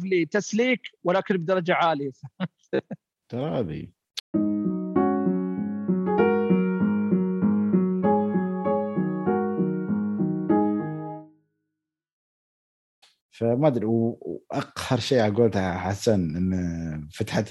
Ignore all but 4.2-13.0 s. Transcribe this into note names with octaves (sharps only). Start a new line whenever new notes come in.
G#2 D#4
F#3
G#2 C#4 F#4
F#3
G#2
F#3
G#4
G#2 F#4 A#4
F#3
G#2
F#3
G#2
F#3
G#2 G#4 C#5
F#3
G#2 G#4 C#5
D#3 F#3
G#2 F#4 A#4
D#3 F#3
G#2
D#3 F#3
G#2 D#4 G#4
D#3